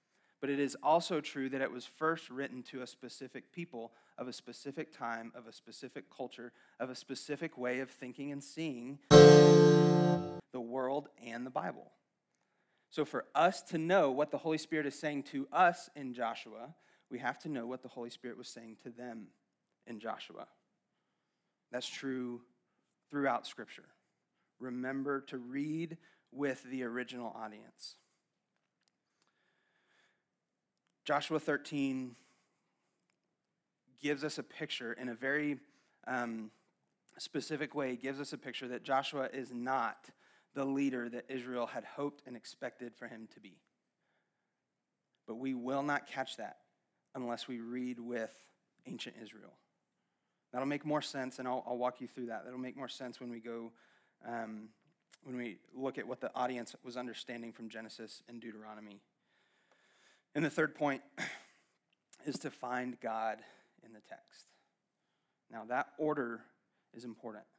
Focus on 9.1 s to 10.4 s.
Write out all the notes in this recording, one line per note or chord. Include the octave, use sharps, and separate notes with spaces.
D3 F3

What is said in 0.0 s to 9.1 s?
But it is also true that it was first written to a specific people of a specific time, of a specific culture, of a specific way of thinking and seeing